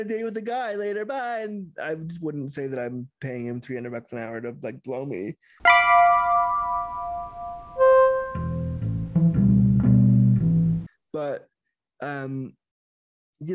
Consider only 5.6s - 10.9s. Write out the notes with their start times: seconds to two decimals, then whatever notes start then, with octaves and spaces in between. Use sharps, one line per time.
5.65 F5 B5 D6
7.78 C5
8.35 E1
8.82 A1
9.15 E3 F3
9.33 D#1 C#2 B2 G3
9.83 B2 G3 B3
10.36 G#1 E3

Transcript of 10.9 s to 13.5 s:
But um, you